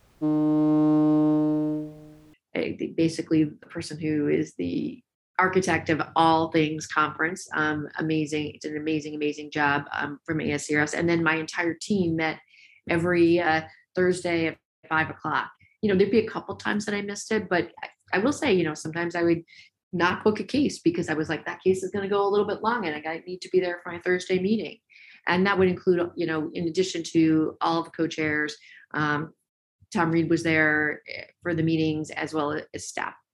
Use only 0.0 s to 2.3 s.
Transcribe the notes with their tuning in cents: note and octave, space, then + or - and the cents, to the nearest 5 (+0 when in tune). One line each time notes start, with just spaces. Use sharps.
D#3 -35